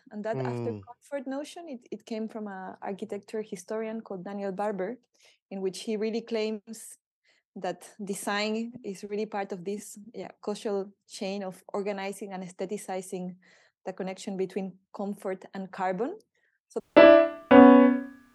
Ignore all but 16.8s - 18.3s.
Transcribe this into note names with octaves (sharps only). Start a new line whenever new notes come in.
D4 E4
B3 C#4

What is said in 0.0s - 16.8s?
and that after Mm. comfort notion it, it came from an architecture historian called Daniel Barber, in which he really claims that design is really part of this yeah, causal chain of organizing and aestheticizing the connection between comfort and carbon. So